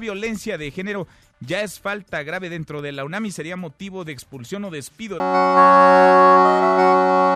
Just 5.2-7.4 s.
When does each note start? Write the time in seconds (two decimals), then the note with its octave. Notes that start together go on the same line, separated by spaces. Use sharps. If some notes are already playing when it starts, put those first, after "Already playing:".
Already playing: F#3 C#4 F#4
5.34 F#5
5.56 C#5
6.44 D#5
6.61 E5
6.78 F#5